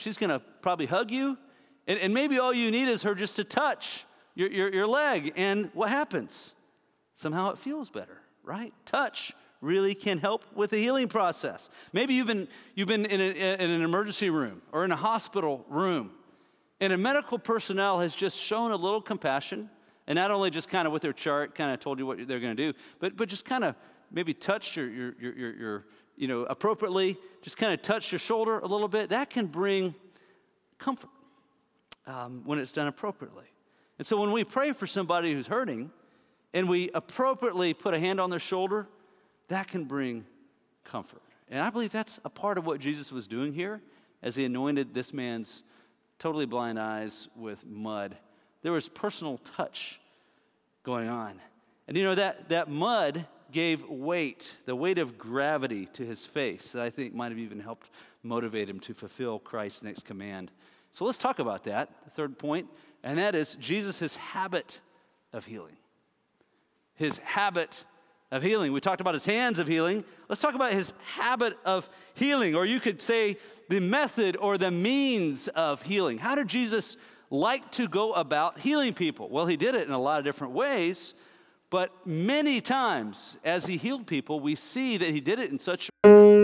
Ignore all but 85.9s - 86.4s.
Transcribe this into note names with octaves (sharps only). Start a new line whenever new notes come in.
G#3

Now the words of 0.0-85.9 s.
She's going to probably hug you. And, and, maybe all you need is her just to touch your, your, your leg. And what happens? Somehow it feels better, right? Touch really can help with the healing process. Maybe you've been, you've been in, a, in an emergency room or in a hospital room, and a medical personnel has just shown a little compassion and not only just kind of with their chart, kind of told you what they're going to do, but, but just kind of maybe touched your, your, your, your, your you know, appropriately, just kind of touched your shoulder a little bit. That can bring comfort um, when it's done appropriately. And so when we pray for somebody who's hurting and we appropriately put a hand on their shoulder, that can bring comfort. And I believe that's a part of what Jesus was doing here as he anointed this man's totally blind eyes with mud. There was personal touch going on. And you know, that, that mud gave weight, the weight of gravity to his face that I think might have even helped motivate him to fulfill Christ's next command. So let's talk about that, the third point, and that is Jesus' habit of healing. His habit of healing. We talked about his hands of healing. Let's talk about his habit of healing, or you could say the method or the means of healing. How did Jesus like to go about healing people? Well, he did it in a lot of different ways. But many times, as he healed people, we see that he did it in such